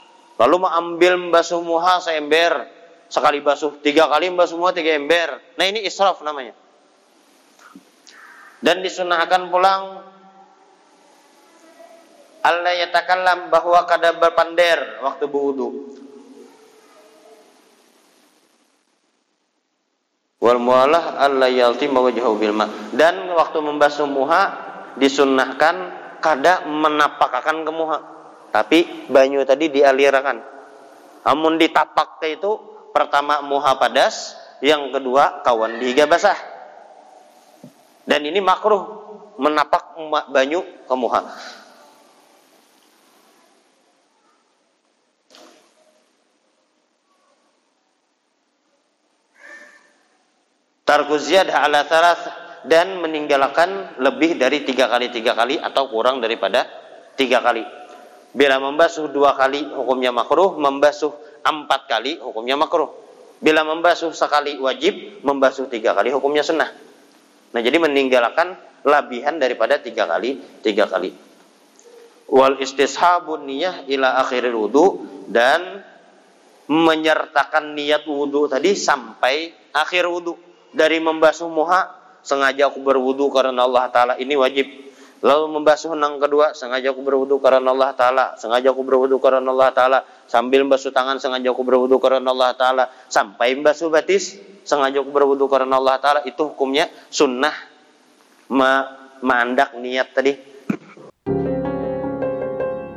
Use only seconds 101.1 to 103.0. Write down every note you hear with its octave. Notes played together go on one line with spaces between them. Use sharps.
C#2 C#3 F3 G4
C4
C#4
C4
C#4
C5
C5
C5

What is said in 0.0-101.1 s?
lalu mengambil basuh muha seember sekali basuh tiga kali basuh muha tiga ember. Nah ini israf namanya. Dan disunahkan pulang. Allah yatakallam bahwa kada berpander waktu berwudu. Wal mualah Allah yaltima wajhahu bil Dan waktu membasuh muha disunnahkan kada menapakakan ke muha. Tapi banyu tadi dialirkan. Amun ditapak itu pertama muha padas, yang kedua kawan dihiga basah. Dan ini makruh menapak banyu ke muha. Tarku ziyadah ala thalath dan meninggalkan lebih dari tiga kali tiga kali atau kurang daripada tiga kali. Bila membasuh dua kali hukumnya makruh, membasuh empat kali hukumnya makruh. Bila membasuh sekali wajib, membasuh tiga kali hukumnya sunnah. Nah jadi meninggalkan labihan daripada tiga kali tiga kali. Wal istishabun niyah ila akhiril wudu dan menyertakan niat wudu tadi sampai akhir wudu dari membasuh muha sengaja aku berwudu karena Allah taala ini wajib lalu membasuh nang kedua sengaja aku berwudu karena Allah taala. Sengaja aku berwudu karena Allah taala. Sambil membasuh tangan sengaja aku berwudu karena Allah taala. Sampai membasuh batis sengaja aku berwudu karena Allah taala. Itu hukumnya sunnah. Ma mandak niat tadi.